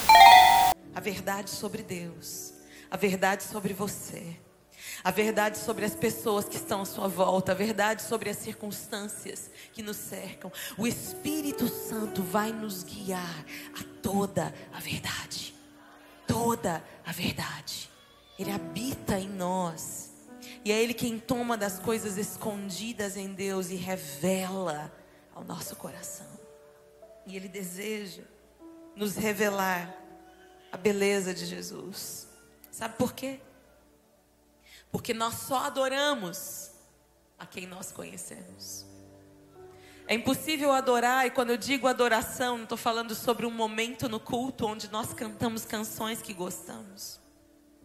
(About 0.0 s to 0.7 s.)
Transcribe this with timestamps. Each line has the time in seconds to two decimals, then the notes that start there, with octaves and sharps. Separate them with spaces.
0.09 A5
0.15 F5
0.20 G5
0.26 A#5
0.32 F#5